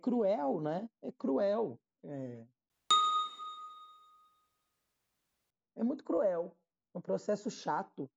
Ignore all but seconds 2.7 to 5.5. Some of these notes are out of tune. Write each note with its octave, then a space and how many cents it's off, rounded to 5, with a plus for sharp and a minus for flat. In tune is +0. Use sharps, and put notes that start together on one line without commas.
D#6 +0